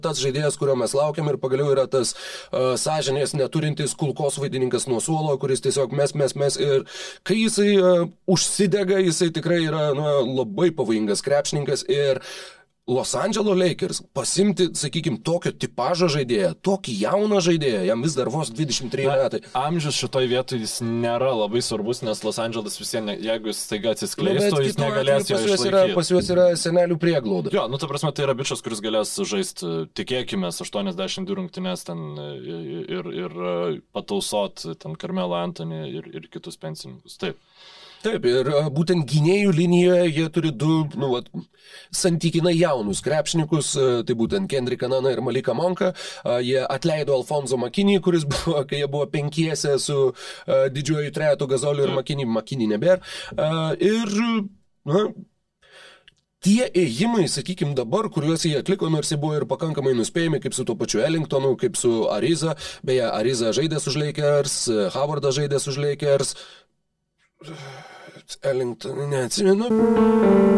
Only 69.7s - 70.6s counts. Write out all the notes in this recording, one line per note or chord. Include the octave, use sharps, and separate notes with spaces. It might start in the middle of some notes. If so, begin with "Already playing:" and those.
Already playing: A3
A#3
A3
G3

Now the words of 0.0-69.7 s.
tas žaidėjas, kurio mes laukiam ir pagaliau yra tas uh, sąžinės neturintis kulkos vaidininkas nuo suolo, kuris tiesiog mes, mes, mes ir kai jisai uh, užsidega, jisai tikrai yra nu, labai pavojingas krepšininkas ir uh, Los Angeles Lakers pasimti, sakykime, tokio tipožo žaidėją, tokį jauną žaidėją, jam vis dar vos 23 Na, metai. Amžius šitoj vietoje jis nėra labai svarbus, nes Los Angeles vis vien, jeigu jis staiga atsiskleistų, nu, jis negalės juos, yra, pas juos yra senelių prieglauda. Jo, nu ta prasme, tai yra bičias, kuris galės žaisti, tikėkime, 82 rungtynės ten ir, ir patausot ten Karmelą Antonį ir, ir kitus pensininkus. Taip. Taip, ir būtent gynėjų linijoje jie turi du, nu, vat, santykinai jaunus krepšininkus, tai būtent Kendrick Kananą ir Malika Monka. Jie atleido Alfonso Makinį, kuris buvo, kai jie buvo penkiese su didžiuoju trejetu Gazoliu ir Makinį, Makinį nebėra. Ir, na, tie ėjimai, sakykime, dabar, kuriuos jie atliko, nors jie buvo ir pakankamai nuspėjami, kaip su tuo pačiu Ellingtonu, kaip su Ariza, beje, Ariza žaidė už Lakers, Howardas žaidė už Lakers. Ellington, neatsimenu,